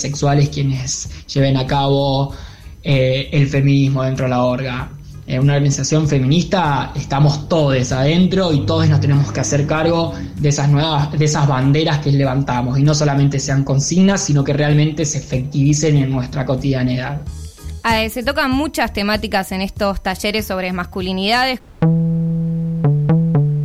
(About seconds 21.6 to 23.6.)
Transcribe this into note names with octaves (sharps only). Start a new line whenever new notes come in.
E3
D3
E3
D3